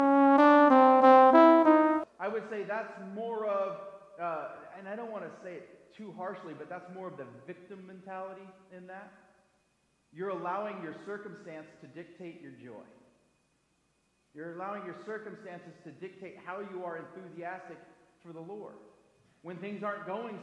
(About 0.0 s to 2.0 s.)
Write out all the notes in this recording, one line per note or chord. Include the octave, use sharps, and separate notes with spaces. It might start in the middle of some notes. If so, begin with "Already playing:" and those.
Already playing: C#4
D4
C4
C4
E4
D#4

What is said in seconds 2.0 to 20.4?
I would say that's more of, uh, and I don't want to say it too harshly, but that's more of the victim mentality in that. You're allowing your circumstance to dictate your joy. You're allowing your circumstances to dictate how you are enthusiastic for the Lord. When things aren't going